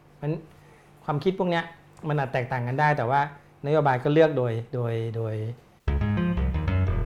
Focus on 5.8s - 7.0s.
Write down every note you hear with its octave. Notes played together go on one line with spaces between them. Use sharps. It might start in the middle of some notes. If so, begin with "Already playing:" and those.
C#2
G#2
F3
C2
D#2
F#2
D#1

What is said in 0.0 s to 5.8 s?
มันความคิดพวกเนี้ยมันอาจแตกต่างกันได้ แต่ว่านโยบายก็เลือกโดยโดยโดย